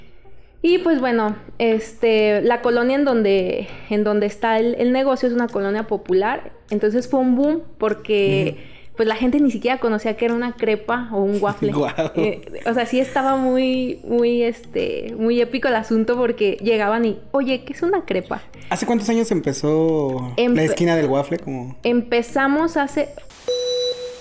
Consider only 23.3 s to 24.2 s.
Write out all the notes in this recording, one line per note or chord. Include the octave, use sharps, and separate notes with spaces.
B4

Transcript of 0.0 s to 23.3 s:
Y pues bueno, este, la colonia en donde, en donde está el, negocio es una colonia popular. Entonces fue un boom porque pues la gente ni siquiera conocía que era una crepa o un waffle. Eh, o sea, sí estaba muy, muy, este, muy épico el asunto porque llegaban y, oye, ¿qué es una crepa? ¿Hace cuántos años empezó la esquina del waffle? Como... Empezamos hace,